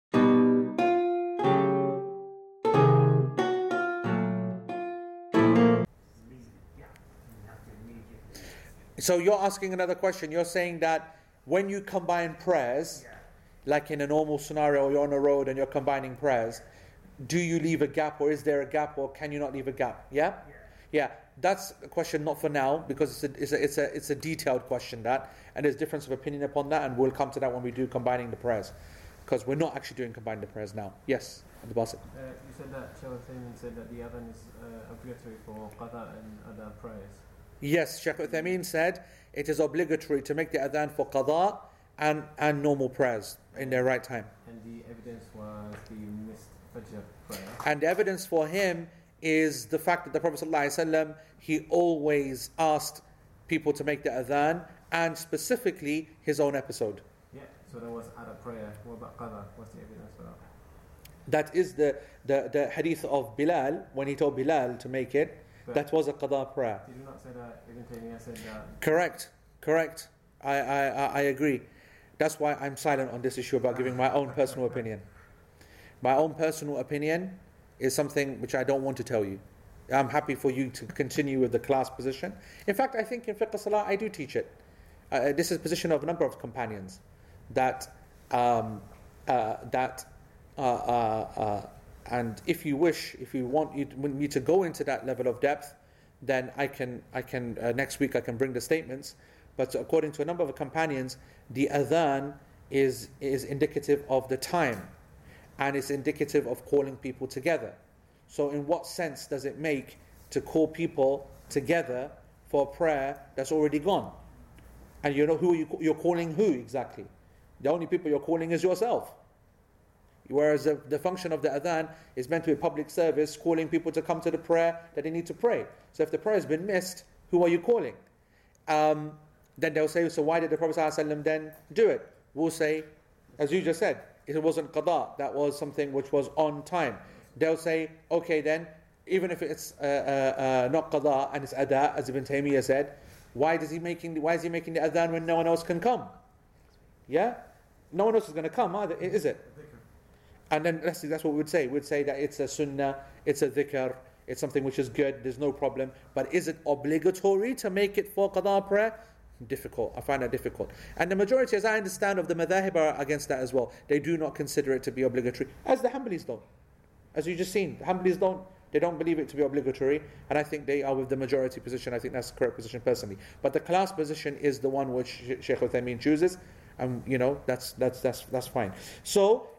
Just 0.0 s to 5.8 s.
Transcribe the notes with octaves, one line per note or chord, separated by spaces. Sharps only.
B2 G3 D#4
F4
G#4
C#3 F#3 A3 G4
A4
C3 D#3 G#3 G#4
F#4
F4
A#2 F#3 A3
F4
A#2 F3 A3 E4
A#3